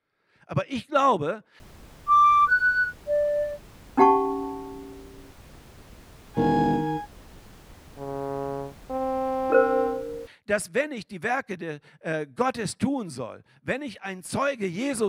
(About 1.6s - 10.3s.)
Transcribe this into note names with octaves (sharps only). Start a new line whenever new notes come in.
D6
F#6
D5
C#4 D#4 G4 F#5 A5 C#6
E1 D#3 G#5
C#3
C4
D4 A#4 C5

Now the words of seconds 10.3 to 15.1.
dass wenn ich die Werke de, äh, Gottes tun soll, wenn ich ein Zeuge Jesu